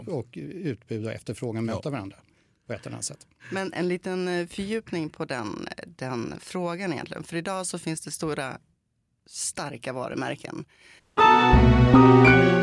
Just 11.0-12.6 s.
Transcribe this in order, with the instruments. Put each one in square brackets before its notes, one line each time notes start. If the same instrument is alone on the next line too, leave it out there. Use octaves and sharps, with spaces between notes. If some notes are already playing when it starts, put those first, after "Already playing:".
[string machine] B2 F#4 [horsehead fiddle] A4 A5 [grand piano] A#5 D#6
[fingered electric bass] C2 A#2 [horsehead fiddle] A3
[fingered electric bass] C4 [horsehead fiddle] G4 [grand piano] A#5 D#6
[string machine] F3 C#5 [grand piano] F#6 C#7 D7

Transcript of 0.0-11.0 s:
och utbud och efterfrågan möta ja. varandra på ett eller annat sätt. Men en liten eh, fördjupning på den, den frågan egentligen. För idag så finns det stora starka varumärken